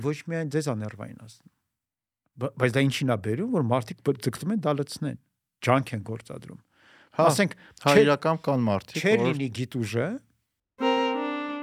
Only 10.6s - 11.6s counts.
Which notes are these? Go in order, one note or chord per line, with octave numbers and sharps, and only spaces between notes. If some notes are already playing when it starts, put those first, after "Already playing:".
C4 A#4
D4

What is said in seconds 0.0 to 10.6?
ոչ միայն ձեզ է ներվայնացնում։ Բայց դա ինչին է բերում, որ մարդիկ ձգտում են դա լցնեն, ջանք են գործադրում։ Հա, ասենք հա իրական կան մարդիկ, չէր լինի գիտուժը,